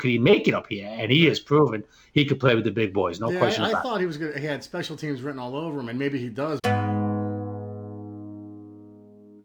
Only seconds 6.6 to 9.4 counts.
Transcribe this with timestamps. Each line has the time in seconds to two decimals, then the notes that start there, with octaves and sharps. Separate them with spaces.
6.64 G#2 B3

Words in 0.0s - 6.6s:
Could he make it up here? And he has proven he could play with the big boys. No yeah, question I, I thought he was good. He had special teams written all over him, and maybe he does.